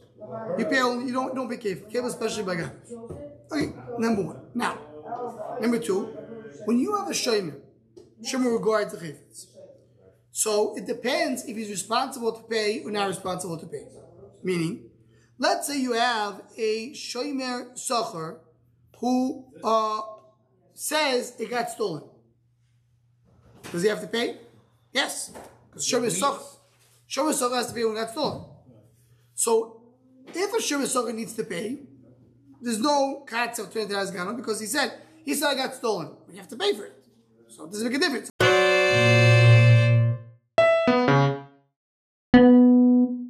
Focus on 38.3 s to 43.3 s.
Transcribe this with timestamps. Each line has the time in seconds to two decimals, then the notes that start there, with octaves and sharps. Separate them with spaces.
38.41 F#3 C5 D5
38.90 A#2
40.58 E5
40.87 B3
41.08 C#3
42.34 B3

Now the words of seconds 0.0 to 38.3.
You pay only, you don't don't pay kefil. Kefil especially by ganav. Okay, number one. Now, number two, when you have a shomer, shomer regards the chayfetz. So it depends if he's responsible to pay or not responsible to pay. Meaning, let's say you have a shomer socher who uh, says it got stolen. Does he have to pay? Yes, because socher, shomer has to pay when it got stolen. So if a socher needs to pay, there's no cuts of 20 gana because he said, he said I got stolen. You have to pay for it. So it doesn't make a difference.